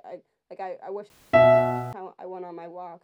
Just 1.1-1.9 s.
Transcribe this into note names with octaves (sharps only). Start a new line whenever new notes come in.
B2 E5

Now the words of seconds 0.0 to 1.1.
i like I, I wish